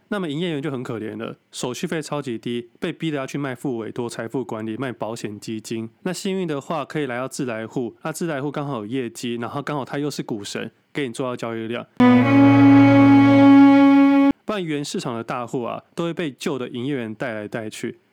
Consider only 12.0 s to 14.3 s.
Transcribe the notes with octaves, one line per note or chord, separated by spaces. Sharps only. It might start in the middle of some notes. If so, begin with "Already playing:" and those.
Already playing: A#2 B3
C#4